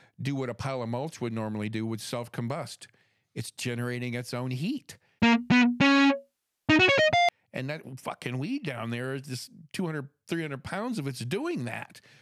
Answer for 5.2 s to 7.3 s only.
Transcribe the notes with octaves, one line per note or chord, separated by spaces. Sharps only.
A#3
B3
C#4
D#4
F#4
C#5
D#5
F5